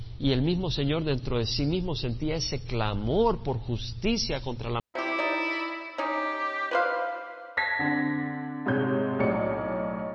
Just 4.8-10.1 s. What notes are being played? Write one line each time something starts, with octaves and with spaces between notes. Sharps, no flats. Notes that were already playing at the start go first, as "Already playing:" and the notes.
C3 E4 G4
D#4 D5
C#4 D#4 G4
B4 C5 F5
A5 G#6 A#6 B6
D3 C4 D4
G#2 C3 G#3 C#5 G6
B1 A2 C#5 D5 C#7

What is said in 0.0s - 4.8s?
y el mismo Señor dentro de sí mismo sentía ese clamor por justicia contra la